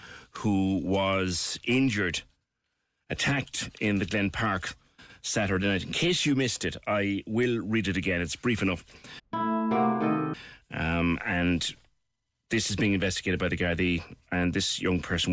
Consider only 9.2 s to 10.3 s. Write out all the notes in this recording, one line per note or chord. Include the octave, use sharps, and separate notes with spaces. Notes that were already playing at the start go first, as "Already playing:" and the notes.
A3 E4
C3 A#3 F#4
D#3 A4 D#5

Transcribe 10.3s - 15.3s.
Um, and this is being investigated by the Gardaí and this young person.